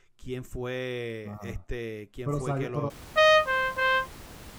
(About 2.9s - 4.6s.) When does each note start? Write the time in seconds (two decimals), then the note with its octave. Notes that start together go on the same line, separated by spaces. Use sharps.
3.16 D#5
3.47 C5
3.77 C5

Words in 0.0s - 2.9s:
quién fue, Ajá. este, quién Pero, fue sabía- que pero lo...